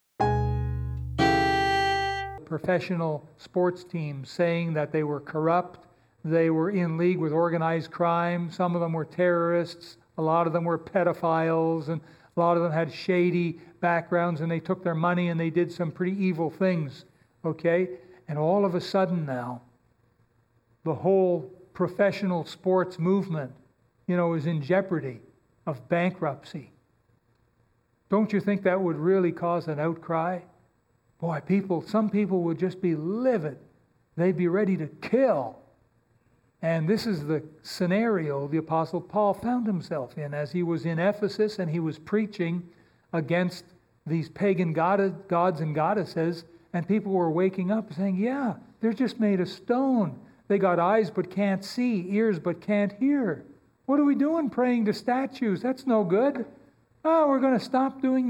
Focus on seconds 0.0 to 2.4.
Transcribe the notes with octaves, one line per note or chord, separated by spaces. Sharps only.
D2 B2 G#3 G#5
C#3 E3 G4 A4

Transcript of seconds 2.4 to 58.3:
professional sports teams saying that they were corrupt, they were in league with organized crime, some of them were terrorists, a lot of them were pedophiles, and a lot of them had shady backgrounds, and they took their money and they did some pretty evil things. Okay? And all of a sudden now, the whole professional sports movement, you know, is in jeopardy of bankruptcy. Don't you think that would really cause an outcry? Boy, people, some people would just be livid. They'd be ready to kill. And this is the scenario the Apostle Paul found himself in as he was in Ephesus and he was preaching against these pagan god, gods and goddesses. And people were waking up saying, Yeah, they're just made of stone. They got eyes but can't see, ears but can't hear. What are we doing praying to statues? That's no good. Oh, we're going to stop doing